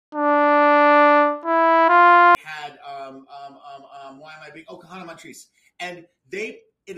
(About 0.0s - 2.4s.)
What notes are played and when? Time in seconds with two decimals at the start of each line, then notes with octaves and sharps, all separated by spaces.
0.15 D4
1.45 E4
1.89 F4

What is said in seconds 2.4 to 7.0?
had um, um, um, um, why am I being oh Kahanna Montrese, and they it